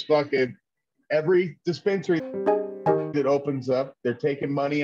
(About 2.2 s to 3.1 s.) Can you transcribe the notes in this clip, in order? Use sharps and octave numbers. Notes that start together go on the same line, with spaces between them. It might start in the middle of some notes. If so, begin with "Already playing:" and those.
Already playing: C4
G3
D4 G#4 D#5 G#5
D#3 G4 A#4 D#5 G#5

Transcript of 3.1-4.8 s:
that opens up, they're taking money